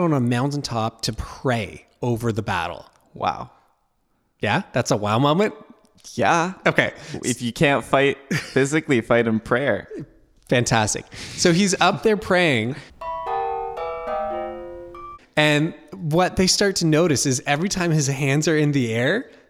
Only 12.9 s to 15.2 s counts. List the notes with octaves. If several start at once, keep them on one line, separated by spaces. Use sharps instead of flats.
E5 B5 C#6
G4 A#4 F#5 G5 A5 D#6
B4 E5 G#5 D6 E6
A3 D#5 F#5 G5 D#6 E6
F4 C5
D6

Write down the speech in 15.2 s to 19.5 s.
and what they start to notice is every time his hands are in the air,